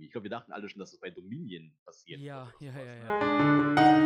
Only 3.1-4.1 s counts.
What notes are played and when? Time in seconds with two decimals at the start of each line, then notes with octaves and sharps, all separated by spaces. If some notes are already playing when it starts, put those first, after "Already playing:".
Already playing: G#3
3.21 D4
3.39 D3
3.59 D3
3.77 D#4 F#5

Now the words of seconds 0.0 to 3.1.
Ich glaube, wir dachten alle schon, dass das bei Dominion passiert. Ja, ja, ja, ne? ja.